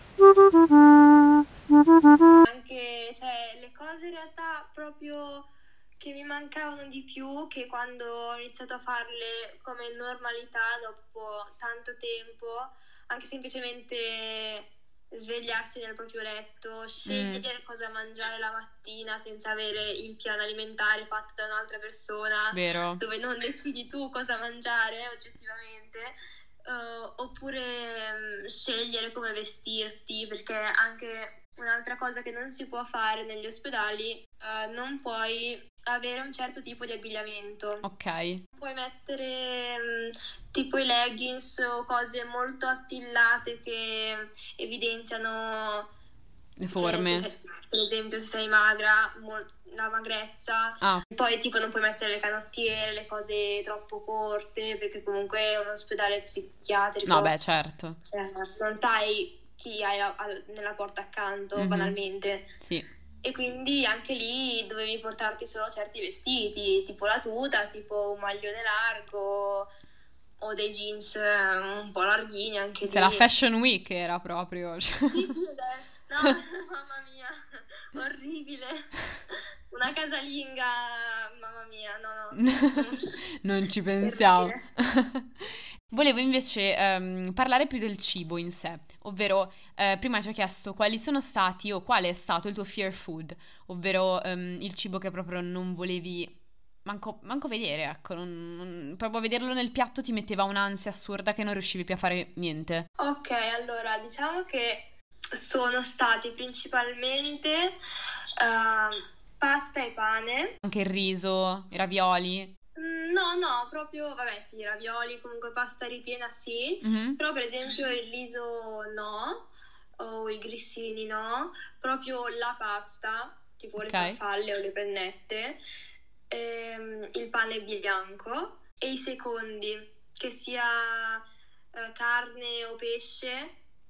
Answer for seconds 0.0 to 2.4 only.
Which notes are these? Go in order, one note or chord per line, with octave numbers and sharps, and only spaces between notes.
G4
G4
E4
D4
D4
E4
D4
E4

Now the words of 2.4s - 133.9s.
anche cioè, le cose in realtà proprio che mi mancavano di più, che quando ho iniziato a farle come normalità dopo tanto tempo, anche semplicemente svegliarsi nel proprio letto, scegliere cosa mangiare la mattina senza avere il piano alimentare fatto da un'altra persona Vero? dove non decidi tu cosa mangiare oggettivamente, eh, oppure mm, scegliere come vestirti, perché anche un'altra cosa che non si può fare negli ospedali, eh, non puoi avere un certo tipo di abbigliamento. Ok. Puoi mettere mm, tipo i leggings o cose molto attillate che evidenziano Le cioè, forme. se sei- per esempio se sei magra, mol- la magrezza, Ah, poi tipo non puoi mettere le canottiere, le cose troppo corte, perché comunque è un ospedale psichiatrico. no, beh, certo. Eh, non sai chi hai a- al- nella porta accanto, Mhm. banalmente. Sì. E quindi anche lì dovevi portarti solo certi vestiti, tipo la tuta, tipo un maglione largo o dei jeans eh, un po' larghini anche lì. Se la Fashion Week era proprio... Sì, sì, è- No, mamma mia, orribile. Una casalinga, mamma mia, no, no. non ci pensiamo. Volevo invece ehm, parlare più del cibo in sé, ovvero eh, prima ci ho chiesto quali sono stati o quale è stato il tuo fear food, ovvero ehm, il cibo che proprio non volevi manco, manco vedere, ecco, non- non- proprio vederlo nel piatto ti metteva un'ansia assurda che non riuscivi più a fare niente. Ok, allora diciamo che sono stati principalmente ehm, pasta e pane. Anche il riso, i ravioli. Mm, No, no, proprio, vabbè, sì, ravioli, comunque pasta ripiena sì, Mhm. però per esempio il riso no, o i grissini no, proprio la pasta, tipo Ok. le farfalle o le pennette, ehm, il pane bianco e i secondi, che sia eh, carne o pesce,